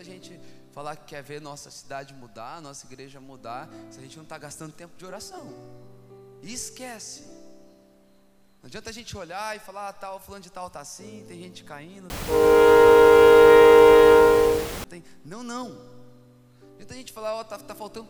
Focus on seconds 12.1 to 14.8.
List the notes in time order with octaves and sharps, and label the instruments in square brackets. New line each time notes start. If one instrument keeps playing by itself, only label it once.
[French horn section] C4 D#4 G#4 A#4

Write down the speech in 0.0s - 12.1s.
a gente falar que quer ver nossa cidade mudar, nossa igreja mudar, se a gente não está gastando tempo de oração. E esquece. Não adianta a gente olhar e falar, ah, tal, fulano de tal está assim, tem gente caindo,